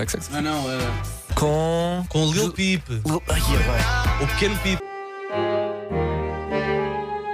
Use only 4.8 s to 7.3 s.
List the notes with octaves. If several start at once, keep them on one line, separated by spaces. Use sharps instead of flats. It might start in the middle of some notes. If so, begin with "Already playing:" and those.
Already playing: G4
G#2 F3 G#3
D#2 D#3 G3 A#3 F4
G4
D2 D3 G3 G4
G#4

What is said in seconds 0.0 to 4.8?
o XX. Não, não, é. Com. Com o Lil Peep. Lil- Ai, é O pequeno Peep.